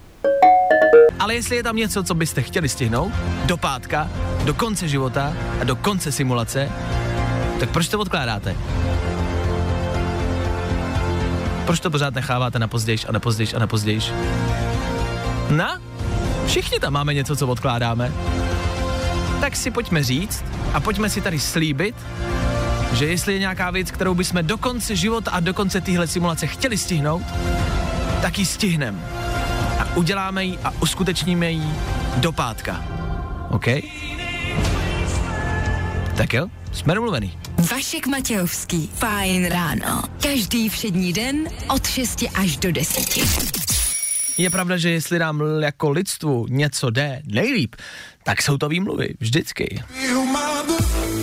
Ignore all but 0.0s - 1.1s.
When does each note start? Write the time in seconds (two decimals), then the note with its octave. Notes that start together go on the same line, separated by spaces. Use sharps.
0.24 C#5
0.42 F#5
0.71 D#5
0.82 D#5
0.93 A#4